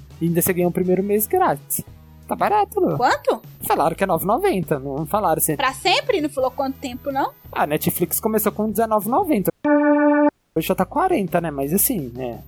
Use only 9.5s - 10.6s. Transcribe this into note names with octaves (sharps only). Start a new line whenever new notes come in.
D4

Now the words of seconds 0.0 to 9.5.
E ainda você ganha o primeiro mês grátis. Tá barato, Lu. Quanto? Falaram que é 9,90. Não falaram assim. Pra sempre? Não falou quanto tempo, não? A Netflix começou com 19,90.